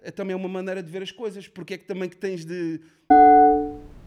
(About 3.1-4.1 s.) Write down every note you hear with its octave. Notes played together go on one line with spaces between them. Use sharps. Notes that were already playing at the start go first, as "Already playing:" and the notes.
Already playing: D4 A4 F#5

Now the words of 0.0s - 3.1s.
É também uma maneira de ver as coisas. Porque é que também que tens de,